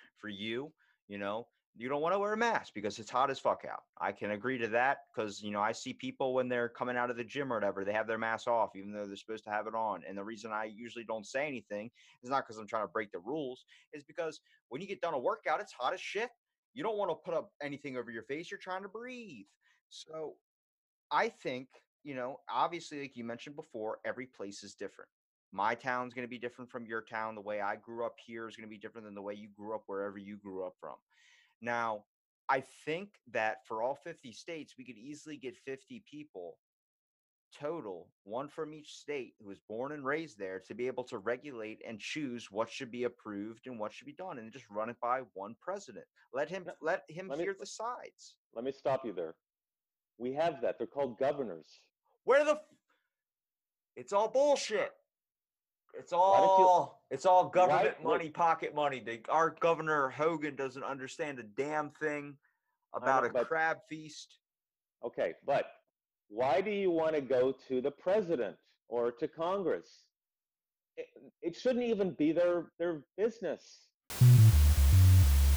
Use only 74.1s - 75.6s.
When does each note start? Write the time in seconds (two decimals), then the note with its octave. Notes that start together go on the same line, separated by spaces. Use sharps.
74.21 B2
74.38 A2
74.53 D2
74.77 C#2
74.93 F#2
75.23 C#2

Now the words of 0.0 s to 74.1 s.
for you you know you don't want to wear a mask because it's hot as fuck out. I can agree to that because you know I see people when they're coming out of the gym or whatever, they have their mask off even though they're supposed to have it on. And the reason I usually don't say anything is not because I'm trying to break the rules, is because when you get done a workout, it's hot as shit. You don't want to put up anything over your face. You're trying to breathe. So I think, you know, obviously, like you mentioned before, every place is different. My town's going to be different from your town. The way I grew up here is going to be different than the way you grew up wherever you grew up from. Now, I think that for all 50 states, we could easily get 50 people total, one from each state who was born and raised there, to be able to regulate and choose what should be approved and what should be done, and just run it by one president. Let him let him let me- hear the sides. Let me stop you there. We have that. They're called governors. Where the? f- It's all bullshit. It's don't you- all it's all government look- money, pocket money. They, our governor Hogan doesn't understand a damn thing about know, a but- crab feast. Okay, but why do you want to go to the president or to Congress? It, it shouldn't even be their their business.